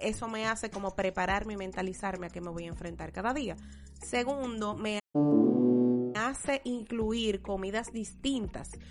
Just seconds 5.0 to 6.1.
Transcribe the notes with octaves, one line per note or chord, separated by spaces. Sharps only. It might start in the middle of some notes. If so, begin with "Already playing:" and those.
D3
A2
B2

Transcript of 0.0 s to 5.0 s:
eso me hace como prepararme y mentalizarme a qué me voy a enfrentar cada día. Segundo, me